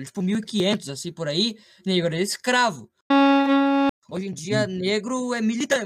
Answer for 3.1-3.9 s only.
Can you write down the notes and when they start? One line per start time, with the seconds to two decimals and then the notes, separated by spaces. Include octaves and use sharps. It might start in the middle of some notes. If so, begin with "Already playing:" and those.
Already playing: C#4
3.48 C#4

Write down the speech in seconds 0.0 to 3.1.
Tipo, 1500, assim, por aí, negro era escravo.